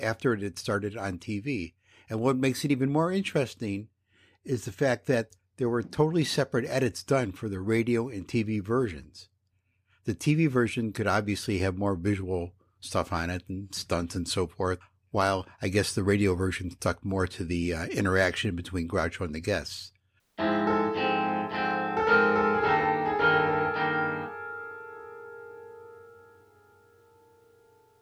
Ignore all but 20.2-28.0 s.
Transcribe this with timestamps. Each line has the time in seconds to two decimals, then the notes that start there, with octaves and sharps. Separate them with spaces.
20.39 G#2 F3 G#3 C4 E4
20.67 A4
20.95 G#2 F3 G#3 C4
21.51 G#2 F3 G#3 C4
21.97 A4
22.07 G#2 F3 G#3 C4 A#4
22.36 A4
22.54 G#4
22.63 G2 D#3 G3 A#3 D#4 A4
22.77 A4
23.06 G#4
23.19 G2 D#3 G3 A#3 D#4 A#4
23.34 A4
23.47 A4
23.61 A4
23.75 G2 D#3 G3 A#3 D#4